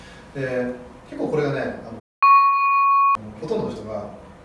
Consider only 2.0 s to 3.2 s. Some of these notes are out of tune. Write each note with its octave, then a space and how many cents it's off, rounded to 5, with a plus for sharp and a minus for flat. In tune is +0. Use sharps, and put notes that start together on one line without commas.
C#6 +0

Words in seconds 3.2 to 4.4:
ほとんどの人が